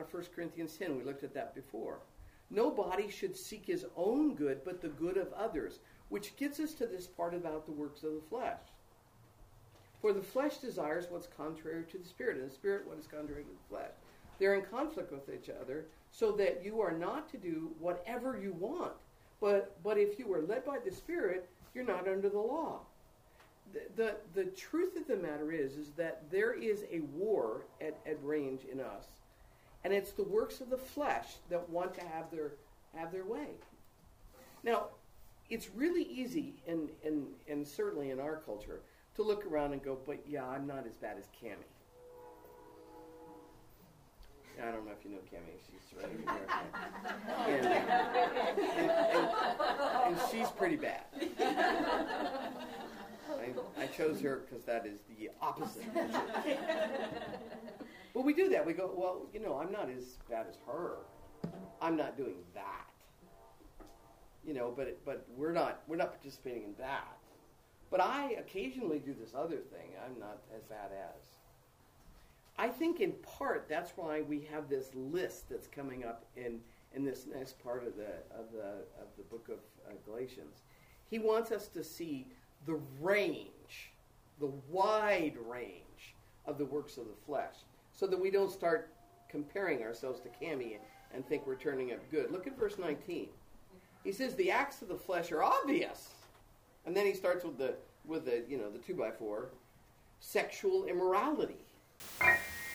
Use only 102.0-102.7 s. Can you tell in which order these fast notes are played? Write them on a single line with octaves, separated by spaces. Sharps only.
C7 D7 A#6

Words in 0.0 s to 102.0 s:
of 1 Corinthians 10, we looked at that before. Nobody should seek his own good, but the good of others, which gets us to this part about the works of the flesh. For the flesh desires what's contrary to the spirit, and the spirit what is contrary to the flesh. They're in conflict with each other so that you are not to do whatever you want. But, but if you are led by the Spirit, you're not under the law. The, the, the truth of the matter is, is that there is a war at, at range in us. And it's the works of the flesh that want to have their, have their way. Now, it's really easy, and, and, and certainly in our culture, to look around and go, but yeah, I'm not as bad as Cami. I don't know if you know Cami. She's right here. And, and, and, and she's pretty bad. I, I chose her because that is the opposite. but we do that. We go, well, you know, I'm not as bad as her. I'm not doing that. You know, but but we're not we're not participating in that. But I occasionally do this other thing. I'm not as bad as. I think in part that's why we have this list that's coming up in in this next part of the of the of the book of uh, Galatians. He wants us to see the range, the wide range of the works of the flesh, so that we don't start comparing ourselves to Cami and think we're turning up good. Look at verse 19. He says the acts of the flesh are obvious, and then he starts with the with the you know the two by four, sexual immorality,